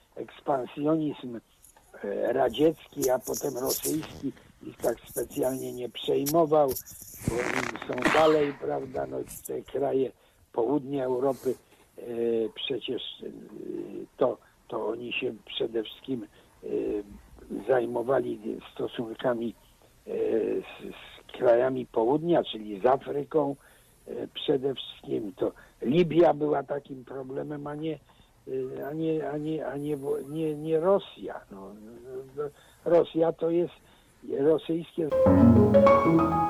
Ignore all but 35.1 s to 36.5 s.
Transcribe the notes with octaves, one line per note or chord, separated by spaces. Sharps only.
C5
F#2
A#2
G#3
C#5
C#6
E3
D#6
G#5